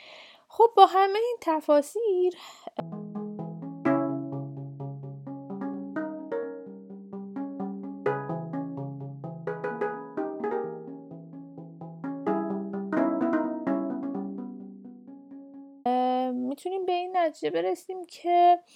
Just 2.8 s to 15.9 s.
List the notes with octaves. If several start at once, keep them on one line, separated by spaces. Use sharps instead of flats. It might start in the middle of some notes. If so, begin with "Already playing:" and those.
Already playing: E3
G#3
G#3
E3
C#4
C#3 C#4 E4
C#3
C#3
C#3
C#3
C#3
C#4
G3
C#4
G3
G3 D#4
C#4
A#4 C#5
C#4
G3
G3
G3
C#4
G3
C#4
C#3 G#4 B4
E3
C#4
C#3
C#3
E3
E3 G#4 B4
G#4 B4
A#3
G#4 B4
C#4
C#4 D#4 G4
A#3 G#4
G4 A#4
E3
C#4
E3
C#4
E3
E3
C#4
G3 E4 G#4
G3
G3
D#4
B3 C#4 E4
B3 E4
D#4
B3
G3 C#4 E4
B3
C#4
G3
B3
G3
B3
C#4
C#4
C#4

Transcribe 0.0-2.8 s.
خب با همه این تفاسیر